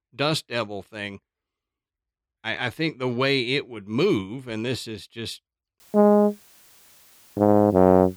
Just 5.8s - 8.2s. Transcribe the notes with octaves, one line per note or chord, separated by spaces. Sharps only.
G#3
G#2
F#2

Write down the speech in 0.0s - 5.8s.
dust devil thing. I, I think the way it would move, and this is just